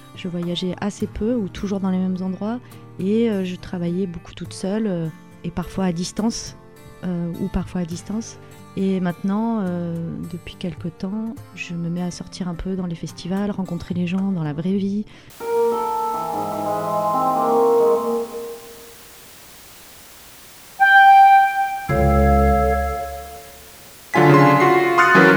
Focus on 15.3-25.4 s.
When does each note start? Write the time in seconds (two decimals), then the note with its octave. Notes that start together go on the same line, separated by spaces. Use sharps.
15.40 A#4
15.55 A#3
15.72 A4
16.14 E3
16.33 G#2
16.51 E3
16.66 G#3
16.86 G#3
17.14 C4
17.36 A#3
17.51 C#6
17.79 G#3
20.81 G5
21.89 C#2 A4 C#5 F5
24.14 D3 F#3 F4 G#5 B6
24.29 C#3 D4 C6
24.60 F4 F#4 C7
24.98 C6 D#6 F6 F#6 A6 C#7
25.14 E3 F#3 C#4 A#4 B4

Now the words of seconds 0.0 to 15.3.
Je voyageais assez peu ou toujours dans les mêmes endroits. Et euh, je travaillais beaucoup toute seule, euh, et parfois à distance, ou parfois à distance. Et maintenant, depuis quelques temps, je me mets à sortir un peu dans les festivals, rencontrer les gens dans la vraie vie,